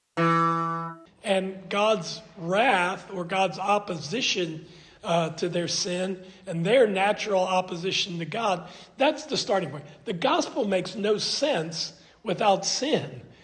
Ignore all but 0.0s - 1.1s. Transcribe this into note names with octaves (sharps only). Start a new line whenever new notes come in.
E3